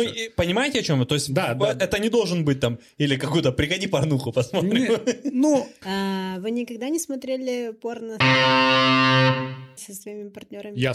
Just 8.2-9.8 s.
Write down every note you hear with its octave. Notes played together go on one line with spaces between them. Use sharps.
C3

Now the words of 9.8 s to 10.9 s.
со своими партнерами? Я